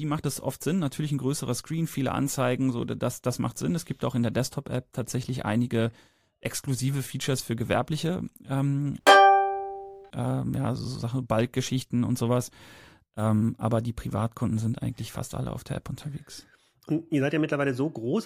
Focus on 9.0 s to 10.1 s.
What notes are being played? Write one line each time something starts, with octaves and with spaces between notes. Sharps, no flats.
G4 D5 G5